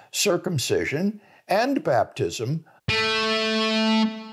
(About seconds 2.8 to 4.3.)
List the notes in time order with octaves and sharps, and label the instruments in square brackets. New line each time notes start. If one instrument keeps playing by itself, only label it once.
[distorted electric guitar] A3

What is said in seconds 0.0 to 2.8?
circumcision and baptism